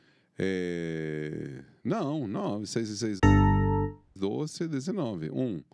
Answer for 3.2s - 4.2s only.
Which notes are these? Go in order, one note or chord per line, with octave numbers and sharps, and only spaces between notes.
G1 G2 A4 A#5